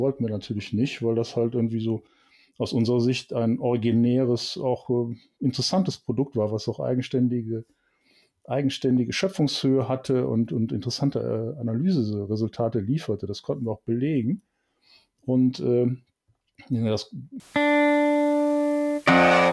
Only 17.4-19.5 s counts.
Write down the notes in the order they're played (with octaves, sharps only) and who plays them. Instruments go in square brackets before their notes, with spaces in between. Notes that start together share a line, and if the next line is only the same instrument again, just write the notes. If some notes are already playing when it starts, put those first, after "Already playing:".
[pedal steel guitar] D4
[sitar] F2 [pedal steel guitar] D5 D#5 F#5